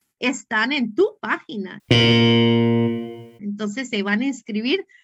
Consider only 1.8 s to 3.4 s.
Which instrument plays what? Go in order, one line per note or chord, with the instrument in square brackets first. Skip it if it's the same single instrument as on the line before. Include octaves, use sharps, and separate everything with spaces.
[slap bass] A#2